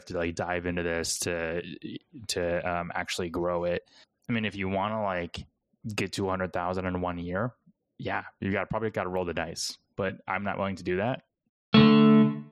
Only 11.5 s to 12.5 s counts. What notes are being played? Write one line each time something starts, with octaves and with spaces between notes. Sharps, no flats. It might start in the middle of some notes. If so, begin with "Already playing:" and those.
D3 A3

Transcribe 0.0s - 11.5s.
to like dive into this to to um, actually grow it. I mean, if you want to like get to hundred thousand in one year, yeah, you got probably got to roll the dice. But I'm not willing to do that